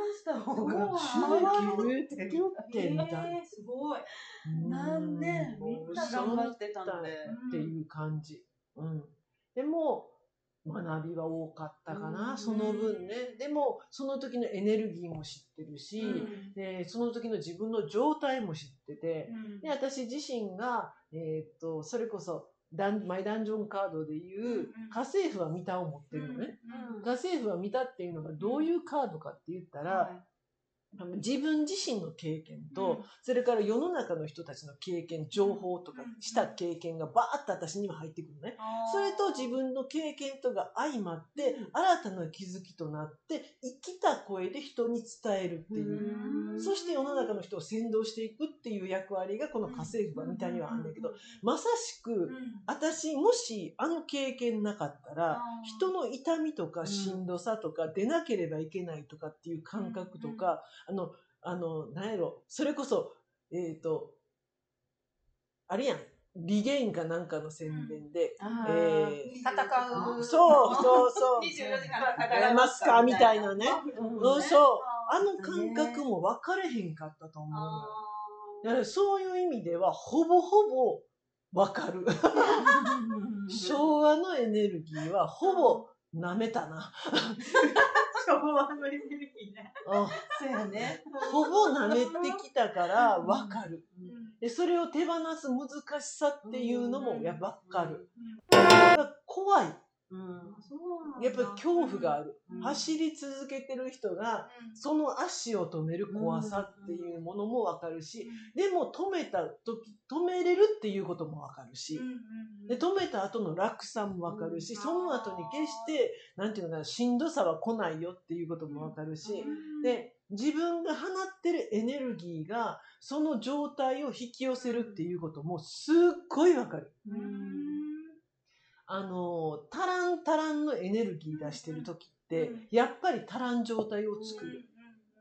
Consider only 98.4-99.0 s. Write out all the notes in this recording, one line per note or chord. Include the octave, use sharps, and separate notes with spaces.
G2 F4
A2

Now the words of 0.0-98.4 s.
した方が収益減ってってみたいな。ええ、すごい。なんでみんな頑張ってたので。っていう感じ。うん。でも、学びは多かったかな、うんその分ね。でも、その時のエネルギーも知ってるし、うんでその時の自分の状態も知ってて、うんで、私自身が、えーっと、それこそ、マイダンジョンカードでいう家政婦は見たを持ってるのね。うん家政婦は見たっていうのがどういうカードかって言ったら、自分自身の経験と、うん。それから世の中の人たちの経験、情報とかうん。した経験がバーッと私にも入ってくるのね。それと自分の経験とが相まって、新たな気づきとなって、生きた声で人に伝えるっていう。そして世の中の人を先導していくっていう役割がこの家政婦場みたいにはあるんだけど、まさしく、私、もしあの経験なかったら、人の痛みとかしんどさとか出なければいけないとかっていう感覚とか、あの、あの、なんやろ、それこそ、えっ、と、あれやん、リゲインかなんかの宣伝で、あえーー戦う。そうそうそう。24時間戦えますかみたいなね。うんうん、そう。あの感覚も分かれへんかったと思う。だからそういう意味では、ほぼほぼ分かる。昭和のエネルギーはほぼ舐めたな。昭和のエネルギーね。うんそうやね。ほぼ舐めてきたから分かる。うんで、それを手放す難しさっていうのもやっぱ分かる。